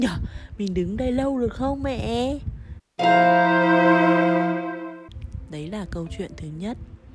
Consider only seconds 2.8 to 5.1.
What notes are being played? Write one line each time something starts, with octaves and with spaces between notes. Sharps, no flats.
F3 E4 C5 F5 A#5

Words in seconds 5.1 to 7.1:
Đấy là câu chuyện thứ nhất.